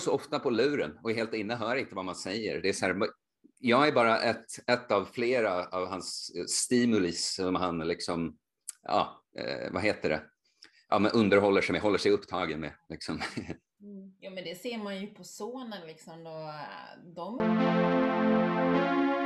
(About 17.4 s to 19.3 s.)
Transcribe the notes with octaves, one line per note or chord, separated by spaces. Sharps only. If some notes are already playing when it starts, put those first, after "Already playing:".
Already playing: F3 A3
A3 C4
C#4 F4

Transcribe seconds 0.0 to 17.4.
så ofta på luren och är helt inne, hör inte vad man säger. Det är så här, jag är bara ett, ett av flera av hans eh, stimulis som han liksom, ja, eh, vad heter det? Ja, men underhåller sig med, håller sig upptagen med. Liksom. Mm. Ja men det ser man ju på sonen liksom då. De